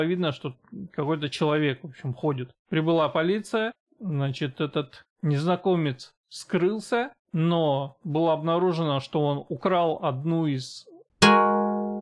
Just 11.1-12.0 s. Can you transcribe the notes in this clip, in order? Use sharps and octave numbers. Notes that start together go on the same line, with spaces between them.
G#3 F#4 A#4 G#5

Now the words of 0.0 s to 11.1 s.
видно, что какой-то человек, в общем, ходит. Прибыла полиция, значит, этот незнакомец скрылся, но было обнаружено, что он украл одну из